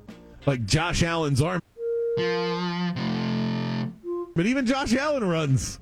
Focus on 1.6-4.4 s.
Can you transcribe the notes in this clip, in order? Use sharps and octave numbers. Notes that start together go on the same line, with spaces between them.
A#4
F3
C3 F3 A3
F4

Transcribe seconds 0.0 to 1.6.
like Josh Allen's arm.